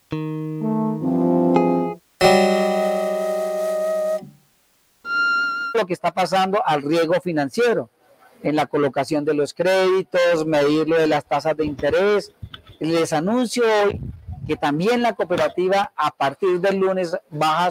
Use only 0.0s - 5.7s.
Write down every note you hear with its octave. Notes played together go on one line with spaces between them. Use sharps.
D#3
A3
G2 E3 F3 C4
G#4
F#3 G3 D#5
F6